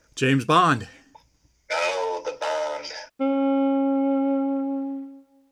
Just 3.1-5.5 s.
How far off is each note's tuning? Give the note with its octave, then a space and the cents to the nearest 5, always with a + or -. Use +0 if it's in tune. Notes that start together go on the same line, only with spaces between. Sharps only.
C#4 -25